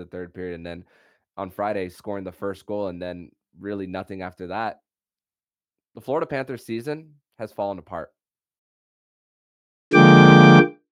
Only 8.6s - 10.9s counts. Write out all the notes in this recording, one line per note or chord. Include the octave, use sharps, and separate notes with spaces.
D3 F3 G#3 A#3 G5 D6